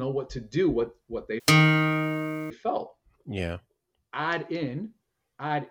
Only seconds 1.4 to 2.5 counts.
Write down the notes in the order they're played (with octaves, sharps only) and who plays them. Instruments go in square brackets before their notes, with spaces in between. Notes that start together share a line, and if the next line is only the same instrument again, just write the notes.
[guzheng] D#3